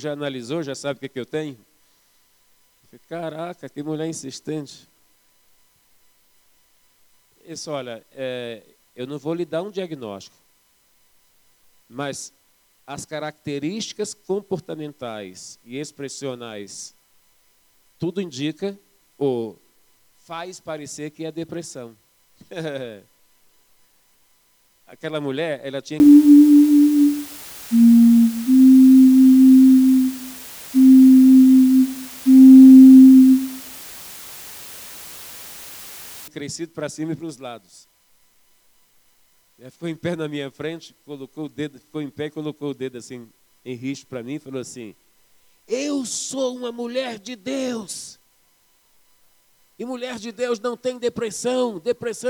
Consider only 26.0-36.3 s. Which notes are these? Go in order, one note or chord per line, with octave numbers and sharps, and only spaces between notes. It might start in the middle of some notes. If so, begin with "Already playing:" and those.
Already playing: D4
A#3
C4
C4
C4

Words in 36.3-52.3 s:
crescido para cima e para os lados. Ela ficou em pé na minha frente, colocou o dedo, ficou em pé e colocou o dedo assim em risco para mim e falou assim: Eu sou uma mulher de Deus. E mulher de Deus não tem depressão, depressão